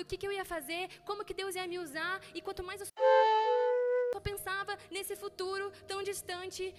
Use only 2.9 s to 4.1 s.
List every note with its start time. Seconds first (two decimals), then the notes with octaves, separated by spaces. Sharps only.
3.00 A4 C5
3.45 B4